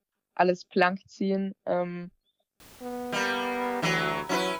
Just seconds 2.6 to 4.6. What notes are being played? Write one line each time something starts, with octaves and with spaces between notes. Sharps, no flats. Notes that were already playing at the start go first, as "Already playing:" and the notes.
B3
G3 A#3
D2 E3 F#3
F#3 C#4 E4 B4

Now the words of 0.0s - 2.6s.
alles blank ziehen. Ähm,